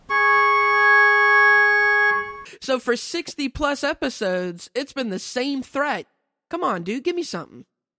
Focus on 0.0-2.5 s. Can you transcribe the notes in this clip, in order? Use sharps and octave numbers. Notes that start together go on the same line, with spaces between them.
G#4 C#6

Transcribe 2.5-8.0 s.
so for 60 plus episodes, it's been the same threat. Come on, dude, give me something.